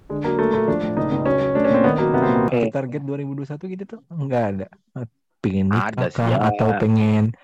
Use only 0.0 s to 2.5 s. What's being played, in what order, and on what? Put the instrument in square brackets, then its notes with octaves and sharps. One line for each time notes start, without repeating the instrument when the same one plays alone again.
[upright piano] D3 [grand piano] G#3
[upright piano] F#3 [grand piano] A#3
[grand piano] A3 [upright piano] A#3
[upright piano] A#2 [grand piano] A3
[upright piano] F3 [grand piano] D4
[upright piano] A2
[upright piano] C#2 [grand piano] D#4
[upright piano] C#2
[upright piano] F#3 [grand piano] C#4
[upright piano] F#3
[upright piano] A3 [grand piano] D4
[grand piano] C#4
[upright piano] A#2 [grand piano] C4
[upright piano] D#3 [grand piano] B3
[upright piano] F#3 [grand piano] A#3
[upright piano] C2 [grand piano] B3
[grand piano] C4
[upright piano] A#2